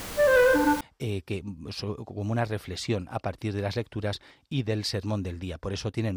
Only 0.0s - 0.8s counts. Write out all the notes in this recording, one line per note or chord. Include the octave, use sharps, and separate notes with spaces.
D5
C5
B4
C5
D4
D4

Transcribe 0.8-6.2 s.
que, como una reflexión a partir de las lecturas y del sermón del día. Por eso tienen